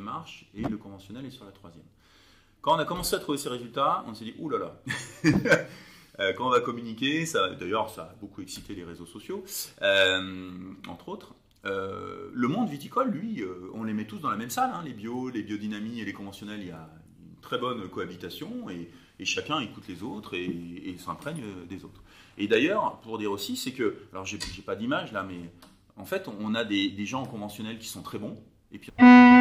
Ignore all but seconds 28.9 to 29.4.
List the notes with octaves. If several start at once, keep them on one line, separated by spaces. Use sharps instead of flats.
B3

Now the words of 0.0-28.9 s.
marche et le conventionnel est sur la troisième. Quand on a commencé à trouver ces résultats, on s'est dit, ouh là là, Euh, quand on va communiquer, ça, d'ailleurs ça a beaucoup excité les réseaux sociaux, euh, entre autres. Euh, le monde viticole, lui, euh, on les met tous dans la même salle, hein, les bio, les biodynamiques et les conventionnels, il y a très bonne cohabitation et, et chacun écoute les autres et, et s'imprègne des autres. Et d'ailleurs, pour dire aussi, c'est que, alors j'ai pas d'image là, mais en fait, on a des, des gens en conventionnel qui sont très bons, et puis